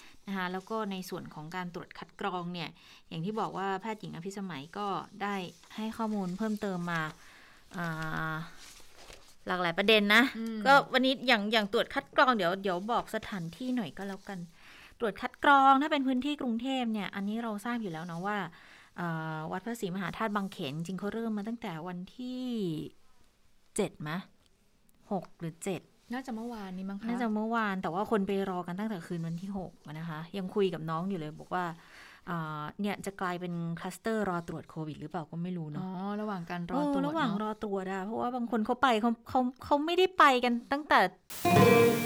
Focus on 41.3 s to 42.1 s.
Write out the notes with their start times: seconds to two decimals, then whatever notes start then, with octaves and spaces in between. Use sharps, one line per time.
41.45 F4
41.50 F#3
41.56 D3
41.61 A#3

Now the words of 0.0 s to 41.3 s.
นะคะแล้วก็ในส่วนของการตรวจคัดกรองเนี่ยอย่างที่บอกว่าแพทย์หญิงอภิสมัยก็ได้ให้ข้อมูลเพิ่มเติมมาหลากหลายประเด็นนะก็วันนี้อย่างอย่างตรวจคัดกรองเดี๋ยวเดี๋ยวบอกสถานที่หน่อยก็แล้วกันตรวจคัดกรองถ้าเป็นพื้นที่กรุงเทพเนี่ย อันนี้เราทราบอยู่แล้วนะว่าวัดพระศรีมหาธาตุบางเขนจริงเขาเริ่มมาตั้งแต่วันที่เจ็ดมะหกหรือเจ็ดน่าจะเมื่อวานนี้มั้งคะน่าจะเมื่อวานแต่ว่าคนไปรอกันตั้งแต่คืนวันที่หกนะคะ ยังคุยกับน้องอยู่เลยบอกว่าเนี่ยจะกลายเป็นคลัสเตอร์รอตรวจโควิดหรือเปล่าก็ไม่รู้เนาะอ๋อระหว่างการรอตรวจระหว่างรอตรวจอะเพราะว่าบางคนเขาไปเขาเขาเขาไม่ได้ไปกันตั้งแต่